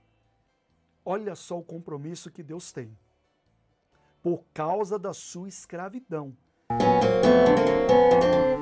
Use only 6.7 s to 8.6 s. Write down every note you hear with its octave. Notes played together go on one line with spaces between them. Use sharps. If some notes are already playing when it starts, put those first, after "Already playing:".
Already playing: A#2
F#3 B3 C#4
F#3 A#3 C4
F2 A3 B3
D3
A#3 C4
F#3
F2 B3 C#4
F2
C4 D4
D3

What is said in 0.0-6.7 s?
Olha só o compromisso que Deus tem. Por causa da sua escravidão.